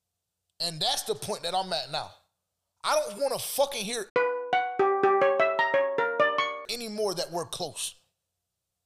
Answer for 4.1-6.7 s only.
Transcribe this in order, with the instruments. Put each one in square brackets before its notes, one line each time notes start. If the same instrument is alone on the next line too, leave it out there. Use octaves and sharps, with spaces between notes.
[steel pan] B4
F#5
G4
G4
C#5
E5
A#5
C#5
A#4
D5
C#6